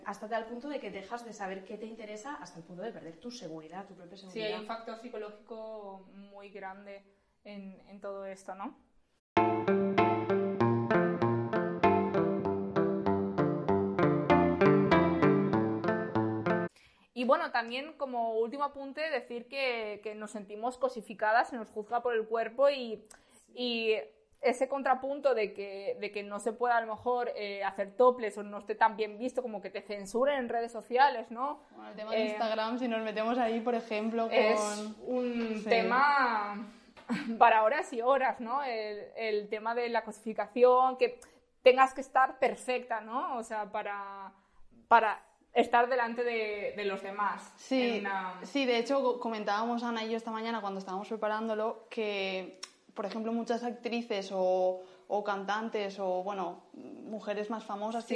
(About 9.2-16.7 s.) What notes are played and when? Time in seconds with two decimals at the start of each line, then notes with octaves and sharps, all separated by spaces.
9.37 A2 F4 A4
9.68 G3
9.98 A2 F4 A4
10.30 G3
10.60 A#2
10.91 F3 A3
11.22 A#2
11.53 F3 A3
11.83 G2 F4 A4
12.14 E3 G3
12.45 G2
12.76 E3 G3
13.06 G2
13.38 D3 F3
13.68 G2
13.99 D3 F3
14.30 F2 D4 F4
14.61 D3 G3
14.91 F2 C4 E4
15.22 D3 G3
15.53 A2
15.84 F3 A3
16.15 A2
16.46 F3 A3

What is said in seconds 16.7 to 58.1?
Y bueno, también como último apunte, decir que, que nos sentimos cosificadas, se nos juzga por el cuerpo y, y ese contrapunto de que, de que no se pueda a lo mejor eh, hacer toples o no esté tan bien visto como que te censuren en redes sociales, ¿no? Bueno, el tema de Eh, Instagram, si nos metemos ahí, por ejemplo, con... es un Sí. tema para horas y horas, ¿no? El, el tema de la cosificación, que tengas que estar perfecta, ¿no? O sea, para, para estar delante de, de los demás. Sí, una- sí, de hecho co- comentábamos Ana y yo esta mañana cuando estábamos preparándolo que, por ejemplo, muchas actrices o, o cantantes o, bueno, mujeres más famosas Sí.